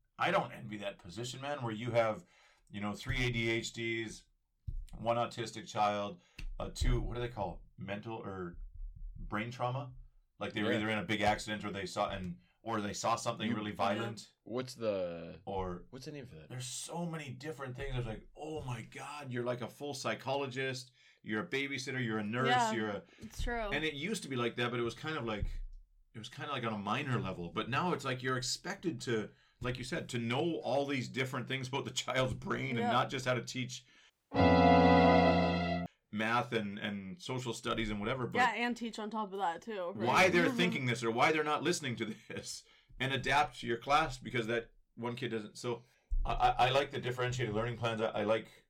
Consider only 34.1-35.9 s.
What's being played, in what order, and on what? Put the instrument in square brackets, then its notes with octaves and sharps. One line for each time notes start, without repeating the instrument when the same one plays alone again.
[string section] F2 E5 F5 [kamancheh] B3 C#4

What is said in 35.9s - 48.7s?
math and and social studies and whatever, but yeah and teach on top of that too right? why they're thinking this or why they're not listening to this and adapt to your class because that one kid doesn't so i, I I like the differentiated learning plans I, I like